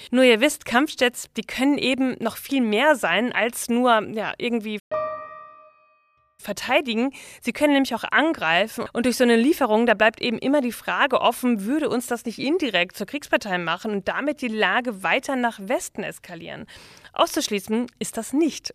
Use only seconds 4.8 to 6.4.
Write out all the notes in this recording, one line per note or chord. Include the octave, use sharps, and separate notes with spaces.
D#5 D6